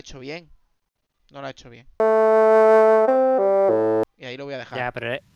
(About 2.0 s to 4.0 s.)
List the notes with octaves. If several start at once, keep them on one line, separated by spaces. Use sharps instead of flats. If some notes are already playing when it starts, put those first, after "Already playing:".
Already playing: A3
C4
G3
A2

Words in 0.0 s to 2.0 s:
hecho bien. No lo ha hecho bien.